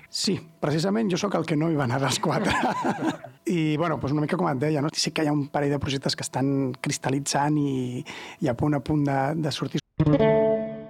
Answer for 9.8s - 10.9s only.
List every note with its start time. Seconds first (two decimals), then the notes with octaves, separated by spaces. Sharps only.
10.00 D#3
10.06 D3
10.13 C#4
10.19 A3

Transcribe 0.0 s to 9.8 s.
Sí, precisament jo sóc el que no hi va anar dels quatre. I, bueno, doncs una mica com et deia, no? sí que hi ha un parell de projectes que estan cristal·litzant i, i a punt a punt de, de sortir.